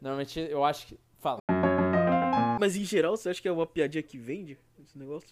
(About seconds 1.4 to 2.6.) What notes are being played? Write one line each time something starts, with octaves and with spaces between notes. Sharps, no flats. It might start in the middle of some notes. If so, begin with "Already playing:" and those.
F#2
F#2 C#5
F#2
F3 D#5
C4 F5
C4
A#2 G#5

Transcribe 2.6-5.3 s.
Mas em geral, você acha que é uma piadinha que vende esse negócio?